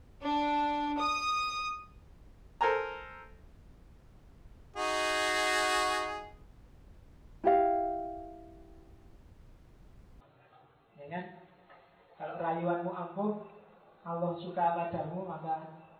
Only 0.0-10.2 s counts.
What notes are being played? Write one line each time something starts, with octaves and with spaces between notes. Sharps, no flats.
D4
D#6
A4 A#4 C5 G#5 A#5
D#4 F#4 G#4
E4 G4 F5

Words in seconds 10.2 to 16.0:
Ya kan? Kalau rayuanmu ampuh, Allah suka padamu, maka